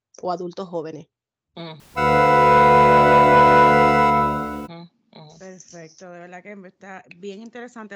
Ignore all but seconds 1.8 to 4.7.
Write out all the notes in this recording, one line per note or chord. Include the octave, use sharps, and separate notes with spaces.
D2 B4 F5 F#5 E6